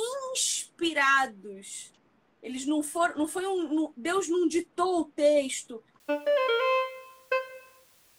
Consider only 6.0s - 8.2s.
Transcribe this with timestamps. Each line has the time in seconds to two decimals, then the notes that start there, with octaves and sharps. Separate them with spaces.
6.09 D4
6.26 D5
6.37 C5
6.48 A#4
6.60 C5
7.32 C5